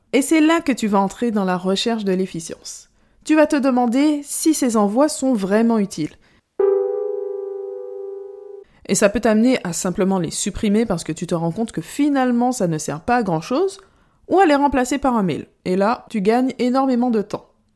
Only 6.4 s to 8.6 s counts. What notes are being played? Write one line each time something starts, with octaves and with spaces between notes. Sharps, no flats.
G4 G#4 B4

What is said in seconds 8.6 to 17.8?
Et ça peut t'amener à simplement les supprimer parce que tu te rends compte que finalement ça ne sert pas à grand chose, ou à les remplacer par un mail. Et là, tu gagnes énormément de temps.